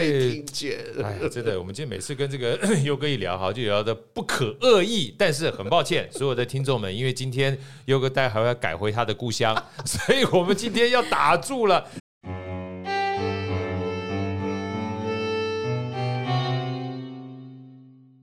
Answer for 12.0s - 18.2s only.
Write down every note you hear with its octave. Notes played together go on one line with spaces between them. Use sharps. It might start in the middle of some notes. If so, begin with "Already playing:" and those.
F#2
G4
G2 A4
F#2
A4
G2
G2 A4
A2
A4
B2
B2 G4
C3 F#4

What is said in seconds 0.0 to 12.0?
被听见，哎， 真的，我们今天每次跟这个优哥一聊哈，就聊的不可恶意，但是很抱歉，所有的听众们，因为今天优哥待会还要改回他的故乡，所以我们今天要打住了。